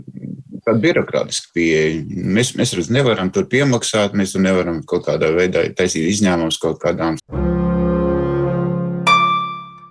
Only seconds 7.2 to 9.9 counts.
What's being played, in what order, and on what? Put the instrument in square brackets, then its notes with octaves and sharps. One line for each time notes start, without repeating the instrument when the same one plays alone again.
[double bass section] C#2 F3
[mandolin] D6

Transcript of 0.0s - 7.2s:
tāda birokrātiska pieeja. Mēs, mēs nevaram tur piemaksāt, mēs tur nevaram kaut kādā veidā taisīt izņēmumus kaut kādām